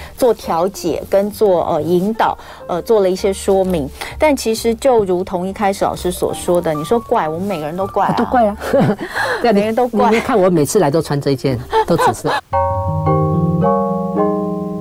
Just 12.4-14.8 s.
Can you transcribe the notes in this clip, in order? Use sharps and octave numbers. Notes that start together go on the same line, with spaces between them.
F2 C#5 G5 A#5 C#6
G2
D#3
D#3 G4 C5 G5 C#6
F3
G3 A#4 C#5 F5 G#5 C#6
F3
G3 D#4 G#4 D#5 G5 C6
F3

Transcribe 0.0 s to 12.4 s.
做调解，跟做呃引导，呃做了一些说明。但其实就如同一开始老师所说的，你说怪，我们每个人都怪、啊，都怪啊，每个人都怪。你看我每次来都穿这件，都紫色。